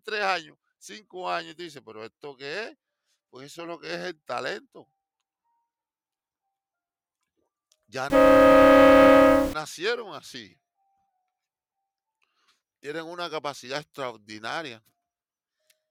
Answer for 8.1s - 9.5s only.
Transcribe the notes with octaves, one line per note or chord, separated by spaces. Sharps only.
C#4 D#4 C5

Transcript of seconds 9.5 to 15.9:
nacieron así. Tienen una capacidad extraordinaria